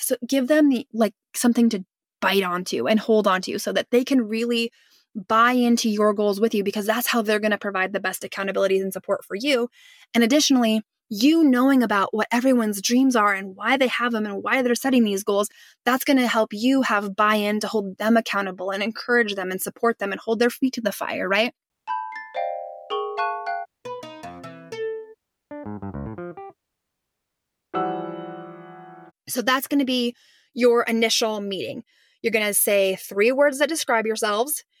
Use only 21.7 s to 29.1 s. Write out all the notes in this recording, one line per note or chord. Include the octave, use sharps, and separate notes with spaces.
A5 B5 G6
A6 C7
C5 D5 D#5 F5 G5
G#4 A#4 G5 C#6 G7
F5 A5 C#6 F#6 D#7
F5 G5 F#6
B4
D#4
F2
E3
A4
D4
G#2
G2
C#2
A2
F3
G4
E3 F3 G3 F#4 F#5 E6